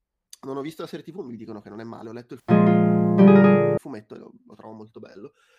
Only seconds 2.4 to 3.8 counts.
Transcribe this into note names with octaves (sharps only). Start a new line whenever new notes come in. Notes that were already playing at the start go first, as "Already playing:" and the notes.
A#2 F3 G#3 G#4
F4
D3 G3 G4
G#4
A#4
G#4